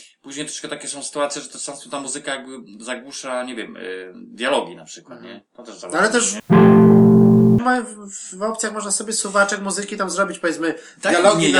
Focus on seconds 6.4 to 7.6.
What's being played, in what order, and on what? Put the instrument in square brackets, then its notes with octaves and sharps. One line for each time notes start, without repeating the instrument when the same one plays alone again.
[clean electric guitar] B1 F3 A3 G4 A#5 C6